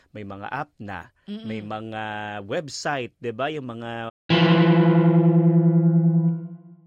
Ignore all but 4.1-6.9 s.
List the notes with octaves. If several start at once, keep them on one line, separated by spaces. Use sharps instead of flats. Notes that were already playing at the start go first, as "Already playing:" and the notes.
E3 F3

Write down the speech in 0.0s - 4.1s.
may mga app na, Mm-mm. may mga website, di ba? Yung mga